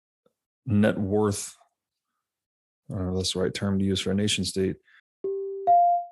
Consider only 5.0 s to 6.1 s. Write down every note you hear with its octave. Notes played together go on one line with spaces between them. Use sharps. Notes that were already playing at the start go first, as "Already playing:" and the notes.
G4
F5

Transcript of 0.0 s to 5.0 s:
net worth, I don't know that's the right term to use for a nation state,